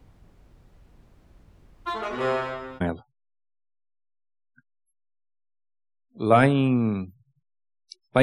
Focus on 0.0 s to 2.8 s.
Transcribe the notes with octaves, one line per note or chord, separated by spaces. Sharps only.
F4
A3
G#3
B2
C3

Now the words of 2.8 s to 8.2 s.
ela. Lá em, lá